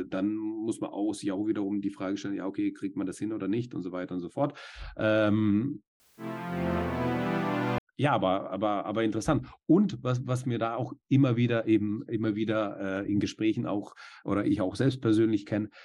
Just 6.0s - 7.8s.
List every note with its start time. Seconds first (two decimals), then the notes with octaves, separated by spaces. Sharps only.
6.17 C3 F3 A3 E4
6.47 E2 C3 F3 A3
6.76 B2 B3 E4
7.06 E3 G3 B3 D4
7.35 B2 G3 D4 F4